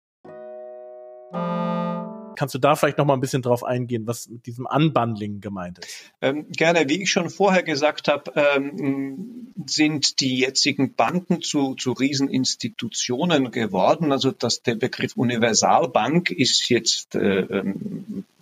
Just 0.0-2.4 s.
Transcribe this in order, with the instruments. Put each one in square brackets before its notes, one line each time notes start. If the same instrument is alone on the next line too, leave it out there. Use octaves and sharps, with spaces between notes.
[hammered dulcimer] F#4 B4 D#5
[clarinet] F3 [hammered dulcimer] G3 A3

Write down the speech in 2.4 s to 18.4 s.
Kannst du da vielleicht noch mal ein bisschen drauf eingehen, was mit diesem Unbundling gemeint ist? Ähm, gerne. Wie ich schon vorher gesagt habe, ähm, sind die jetzigen Banken zu, zu Rieseninstitutionen geworden. Also dass der Begriff Universalbank ist jetzt äh, ähm,